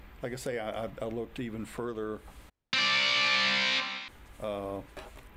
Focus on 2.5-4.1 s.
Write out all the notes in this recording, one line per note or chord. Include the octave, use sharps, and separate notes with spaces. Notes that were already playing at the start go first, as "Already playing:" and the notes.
C4 D5